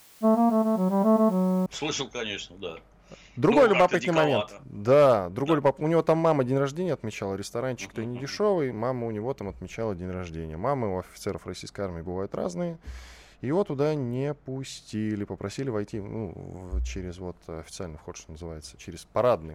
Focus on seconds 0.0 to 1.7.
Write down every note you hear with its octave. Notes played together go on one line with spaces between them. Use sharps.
A3
A#3
A3
A3
F#3
G3
A3
A3
F#3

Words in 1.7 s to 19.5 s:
Слышал, конечно, да. Другой ну, любопытный момент. Да, другой да. Любоп... У него там мама день рождения отмечала, ресторанчик-то не дешевый, мама у него там отмечала день рождения. Мамы у офицеров российской армии бывают разные. Его туда не пустили, попросили войти ну, через вот официальный вход, что называется, через парадный